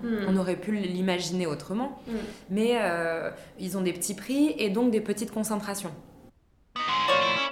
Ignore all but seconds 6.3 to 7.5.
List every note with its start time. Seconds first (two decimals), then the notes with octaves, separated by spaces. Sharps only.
6.76 B3 D#4
6.89 G#2 D3 G#3
7.08 A2 F3 A#3 F#4 C#5 D5
7.23 E4
7.37 C#4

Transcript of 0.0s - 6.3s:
Hmm. On aurait pu l'imaginer autrement. Hmm. Mais euh, ils ont des petits prix et donc des petites concentrations.